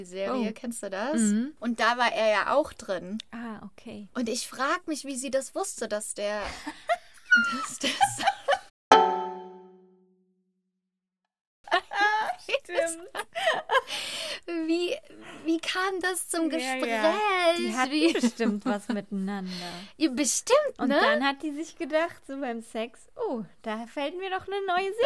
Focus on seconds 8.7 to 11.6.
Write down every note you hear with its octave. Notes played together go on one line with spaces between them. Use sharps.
F#3 G3 A4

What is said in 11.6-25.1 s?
Stimmt. Wie, wie kam das zum Gespräch? Die hatten wie, bestimmt was miteinander. Ja, bestimmt, Und ne? dann hat die sich gedacht, so beim Sex, oh, da fällt mir doch eine neue